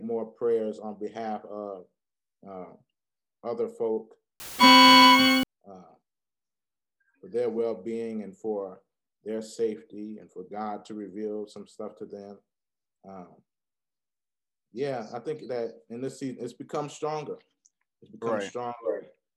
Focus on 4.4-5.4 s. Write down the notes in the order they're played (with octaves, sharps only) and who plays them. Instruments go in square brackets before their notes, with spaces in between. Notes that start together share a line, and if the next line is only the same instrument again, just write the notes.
[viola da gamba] C4 [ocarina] B5 [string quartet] C#6 F#6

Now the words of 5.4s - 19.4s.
uh, for their well being and for their safety and for God to reveal some stuff to them. Um, yeah, I think that in this season it's become stronger. It's become right. stronger.